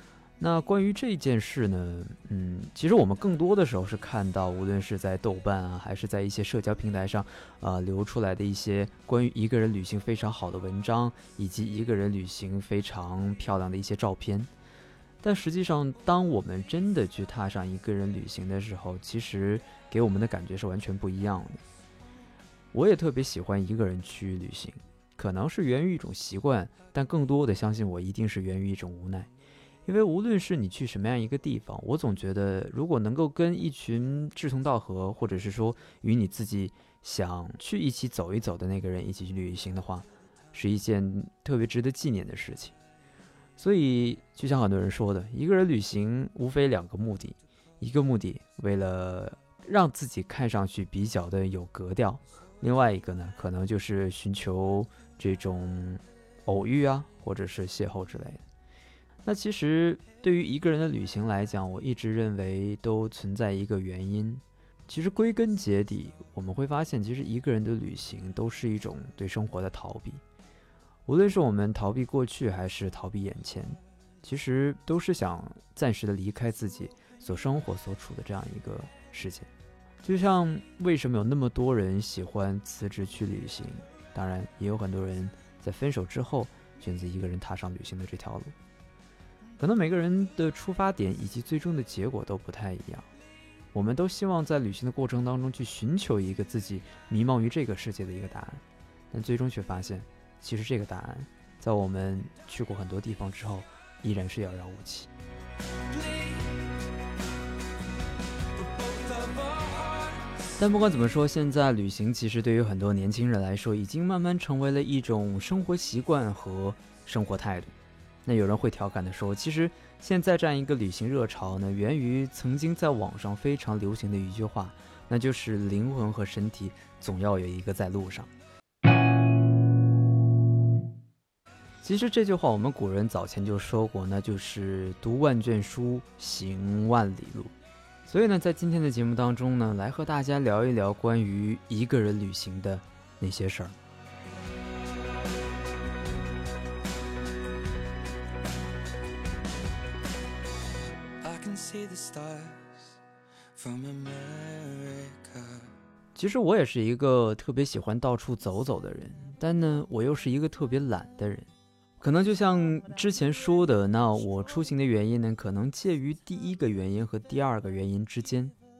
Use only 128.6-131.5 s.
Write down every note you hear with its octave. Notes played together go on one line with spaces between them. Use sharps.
A#2 E3 C#4 F#5 G#5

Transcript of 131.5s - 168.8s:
其实这句话我们古人早前就说过，那就是读万卷书，行万里路。所以呢，在今天的节目当中呢，来和大家聊一聊关于一个人旅行的那些事儿。Stars from America 其实我也是一个特别喜欢到处走走的人，但呢，我又是一个特别懒的人。可能就像之前说的，那我出行的原因呢，可能介于第一个原因和第二个原因之间。